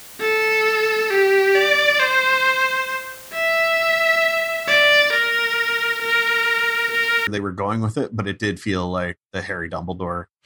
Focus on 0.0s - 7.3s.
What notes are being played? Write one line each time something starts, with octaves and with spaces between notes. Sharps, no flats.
A4
G4
D5
C5
E5
D5
A#4
A#4
A#4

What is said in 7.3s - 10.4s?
they were going with it, but it did feel like the Harry Dumbledore